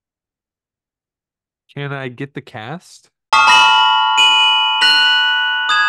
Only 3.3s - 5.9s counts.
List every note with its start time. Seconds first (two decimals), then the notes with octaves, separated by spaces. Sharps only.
3.33 A5 C#6 D#6 F6 B6 C7
3.47 A5 B5 F6 A#6 C7 F#7
4.18 D#7 F#7
4.81 F#6 A#6 B6 F7 F#7
5.69 D#6 G#6 E7